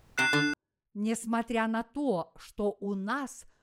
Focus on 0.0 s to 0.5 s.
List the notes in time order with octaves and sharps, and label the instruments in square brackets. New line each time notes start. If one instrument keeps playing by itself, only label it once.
[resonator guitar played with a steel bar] C3 [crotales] F#6 C7 E7
[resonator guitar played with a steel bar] D3